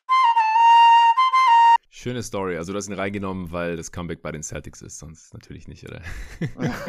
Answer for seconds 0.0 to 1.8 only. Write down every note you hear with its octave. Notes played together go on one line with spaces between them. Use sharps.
C6
A#5
A#5
A5
A#5
C6
C6
A#5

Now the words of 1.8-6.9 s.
Schöne Story. Also du hast ihn reingenommen, weil das Comeback bei den Celtics ist, sonst natürlich nicht, oder?